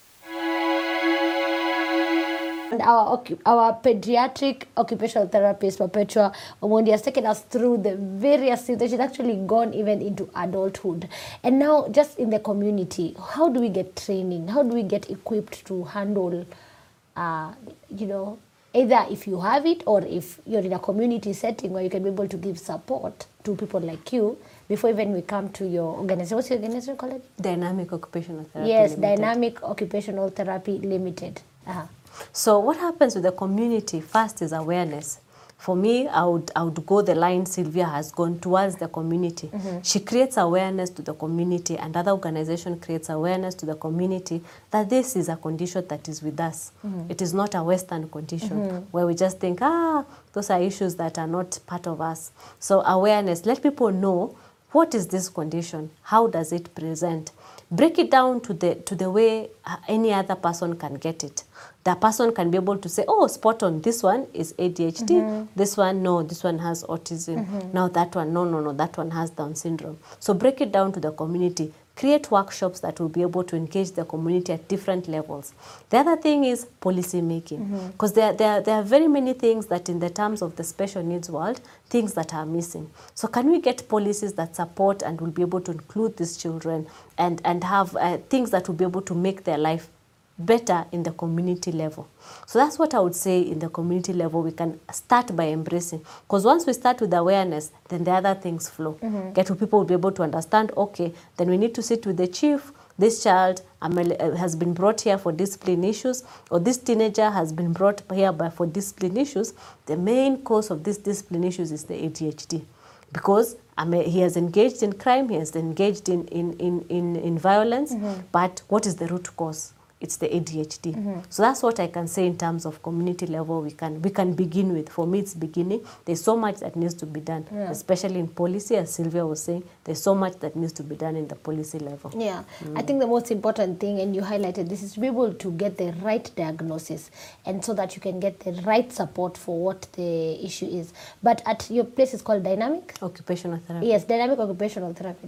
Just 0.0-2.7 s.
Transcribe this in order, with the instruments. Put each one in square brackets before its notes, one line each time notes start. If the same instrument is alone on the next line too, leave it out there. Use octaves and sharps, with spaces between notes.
[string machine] E4 C#5 F#5 G#5 B5 C7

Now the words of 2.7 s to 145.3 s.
and our our pediatric occupational therapist Perpetua Omondi has taken us through the various things. She's actually gone even into adulthood, and now just in the community, how do we get training? How do we get equipped to handle, uh, you know, either if you have it or if you're in a community setting where you can be able to give support to people like you before even we come to your organization. What's your organization called? dynamic occupational therapy yes, Limited. Dynamic Occupational Therapy Limited. Uh-huh. So what happens with the community first is awareness. For me, I would, I would go the line Sylvia has gone towards the community. Mhm. She creates awareness to the community and other organization creates awareness to the community that this is a condition that is with us. Mhm. It is not a Western condition Mhm. where we just think, ah, those are issues that are not part of us. So awareness, let people know what is this condition? How does it present? Break it down to the to the way any other person can get it. The person can be able to say, "Oh, spot on. This one is ADHD. Mhm. This one, no. This one has autism. Mhm. Now that one, no, no, no. That one has Down syndrome." So break it down to the community. Create workshops that will be able to engage the community at different levels. The other thing is policy making because there, there, there are very many things that in the terms of the special needs world things that are missing so can we get policies that support and will be able to include these children and, and have uh, things that will be able to make their life better in the community level. So that's what i would say in the community level we can start by embracing. Because once we start with awareness then the other things flow. Mhm. get to people will be able to understand okay then we need to sit with the chief. This child uh, has been brought here for discipline issues or this teenager has been brought here by for discipline issues. The main cause of these discipline issues is the adhd because I mean, he has engaged in crime he has engaged in, in, in, in, in violence Mhm. but what is the root cause it's the adhd Mhm. so that's what i can say in terms of community level we can we can begin with for me it's beginning there's so much that needs to be done Yeah. especially in policy as sylvia was saying there's so much that needs to be done in the policy level Yeah, I think the most important thing, and you highlighted this, is to be able to get the right diagnosis, and so that you can get the right support for what the issue is. But at your place is called Dynamic. occupational therapy Yes, Dynamic Occupational Therapy.